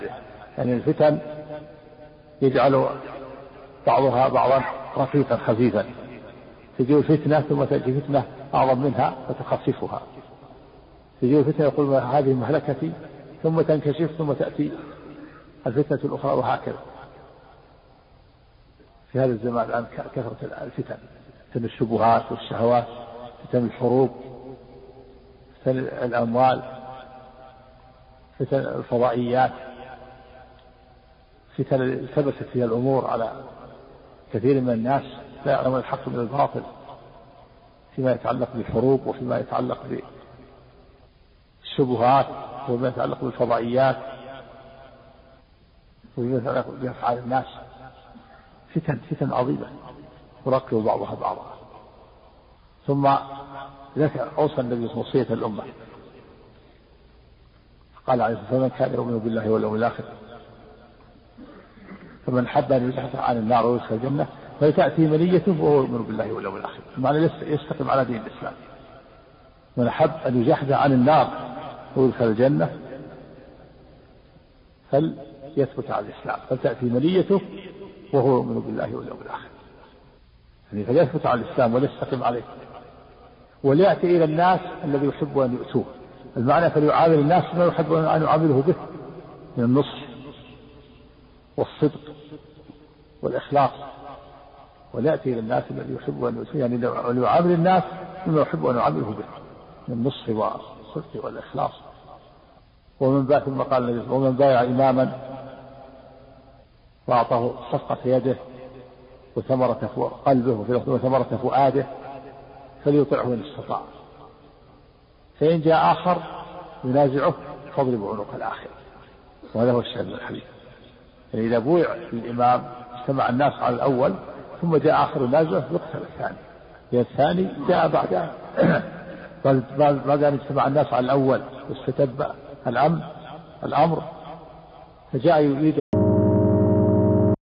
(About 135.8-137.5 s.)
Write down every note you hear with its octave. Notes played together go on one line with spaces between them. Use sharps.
G2 A#2 F#3 G#3 D#4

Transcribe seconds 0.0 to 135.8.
هذه. يعني الفتن يجعل بعضها بعضا رفيقا خفيفا. تجي الفتنة ثم تأتي فتنة أعظم منها فتخففها. تجي الفتنة يقول هذه مهلكتي ثم تنكشف ثم تأتي. الفتنة الأخرى وهكذا. في هذا الزمان الآن كثرة الفتن. فتن الشبهات والشهوات فتن الحروب فتن الأموال فتن الفضائيات. فتن التبست فيها الأمور على كثير من الناس لا يعلمون الحق من الباطل فيما يتعلق بالحروب وفيما يتعلق بالشبهات وفيما يتعلق بالفضائيات وفيما يتعلق بأفعال الناس. فتن فتن عظيمة. يركب بعضها بعضا. ثم ذكر أوصى النبي وصية الأمة. قال عليه الصلاة والسلام كان يؤمن بالله واليوم الآخر فمن حب أن يزحزح عن النار ويدخل الجنة فتأتي منيته وهو يؤمن بالله واليوم الآخر. معنى يستقيم على دين الإسلام. من أحب أن يزحزح عن النار ويدخل الجنة فليثبت على الإسلام. فلتأتي منيته وهو يؤمن بالله واليوم الآخر. يعني فليثبت على الإسلام وليستقيم عليه. وليأتي إلى الناس الذي يحب أن يؤتوه. المعنى فليعامل الناس ما يحب أن يعامله به من النصح والصدق والإخلاص وليأتي إلى الناس الذي يحب أن يعني ليعامل الناس بما يحب أن يعامله به من النصح والصدق والإخلاص. ومن باع ثم قال ومن بايع إماما وأعطاه صفقة يده وثمرة قلبه وثمرة فؤاده فليطعه إن استطاع. فإن جاء آخر ينازعه فاضرب عنق الآخر. وهذا هو من الحديث. يعني إذا بويع الإمام اجتمع الناس على الأول ثم جاء آخر ينازعه يقتل الثاني. لأن الثاني جاء بعد. بعد أن اجتمع الناس على الأول واستتب الأمر الأمر فجاء يريد